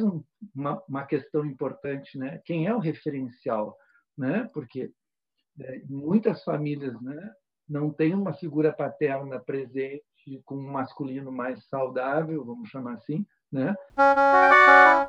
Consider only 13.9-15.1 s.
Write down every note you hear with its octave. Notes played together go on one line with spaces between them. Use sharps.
C#4
C#4
F#4
G5
F#4 D5 F#5
C#4
E4